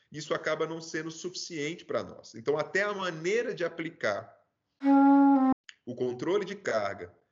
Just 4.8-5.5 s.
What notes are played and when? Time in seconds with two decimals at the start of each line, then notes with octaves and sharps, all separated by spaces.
4.82 C#4
5.36 C4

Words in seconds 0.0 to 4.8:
Isso acaba não sendo suficiente para nós. Então, até a maneira de aplicar